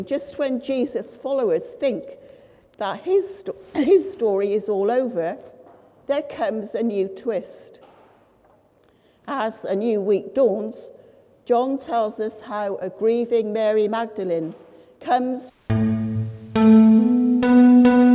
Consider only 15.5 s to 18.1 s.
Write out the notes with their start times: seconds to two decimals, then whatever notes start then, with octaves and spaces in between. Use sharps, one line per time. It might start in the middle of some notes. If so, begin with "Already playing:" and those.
15.70 A2
16.56 A3
16.98 B3
17.43 B3
17.85 B3